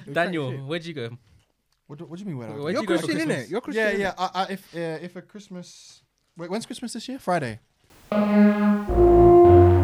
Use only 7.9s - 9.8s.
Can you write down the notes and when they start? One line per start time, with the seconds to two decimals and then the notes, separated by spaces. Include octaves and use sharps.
8.12 G#3
8.89 A1 F4
9.44 F#2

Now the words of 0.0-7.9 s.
You're Daniel, chatting where'd you go? What do, what do you mean? Where? Where shit. do You're you go for Christian, Christmas? innit? You're Christian. Yeah, yeah. I, I, if uh, if a Christmas, wait, when's Christmas this year? Friday.